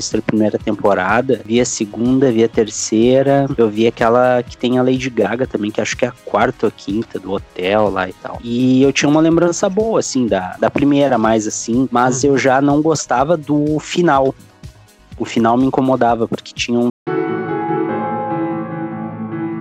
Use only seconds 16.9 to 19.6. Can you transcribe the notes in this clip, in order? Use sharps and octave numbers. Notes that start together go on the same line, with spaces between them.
E3 F#4 A4
A2 F#4
E3 G#4
E3 F#4 A4
A2 G#4 C5
A2
E3
A2
E3
A2
A2
E3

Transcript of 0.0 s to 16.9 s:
Story primeira temporada, vi a segunda, vi a terceira, eu vi aquela que tem a Lady Gaga também, que acho que é a quarta ou quinta do hotel lá e tal. E eu tinha uma lembrança boa, assim, da, da primeira, mais assim, mas eu já não gostava do final o final me incomodava porque tinha um